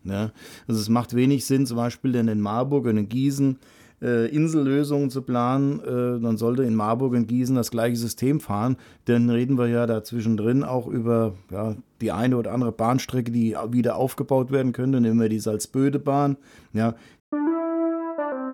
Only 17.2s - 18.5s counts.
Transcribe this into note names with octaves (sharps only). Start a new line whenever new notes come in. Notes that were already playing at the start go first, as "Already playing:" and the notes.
D4
E4
D4
C4